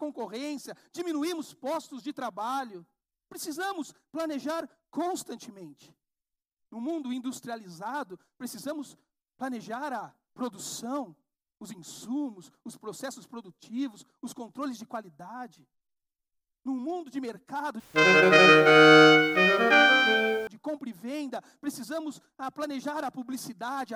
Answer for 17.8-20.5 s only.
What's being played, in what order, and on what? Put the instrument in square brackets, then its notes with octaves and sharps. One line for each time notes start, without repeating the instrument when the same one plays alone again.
[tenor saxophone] D#3 [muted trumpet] C5
[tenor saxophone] F#3
D#3
F#3
[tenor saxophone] D#3 [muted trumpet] D#5
[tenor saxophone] F#3
D#3
[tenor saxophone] D#3 [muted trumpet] F#5
[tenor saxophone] F#3 [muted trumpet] D#5
[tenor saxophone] G3
A#3
[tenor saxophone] D4 [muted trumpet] G5
[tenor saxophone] C4
A3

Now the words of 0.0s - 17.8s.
concorrência, diminuímos postos de trabalho. Precisamos planejar constantemente. No mundo industrializado, precisamos planejar a produção, os insumos, os processos produtivos, os controles de qualidade. No mundo de mercado,